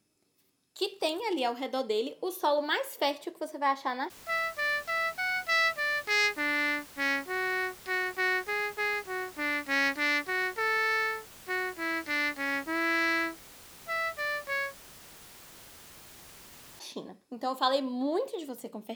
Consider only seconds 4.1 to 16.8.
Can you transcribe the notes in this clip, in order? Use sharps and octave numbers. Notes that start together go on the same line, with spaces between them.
E5
D5
E5
F#5
E5
D5
G#4
D4
C#4
F#4
F#4
F#4
G#4
G#4
F#4
D4
C#4
D4
F#4
A4
F#4
E4
D4
C#4
E4
E5
D5
C#5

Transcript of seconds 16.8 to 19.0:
China. Então eu falei muito de você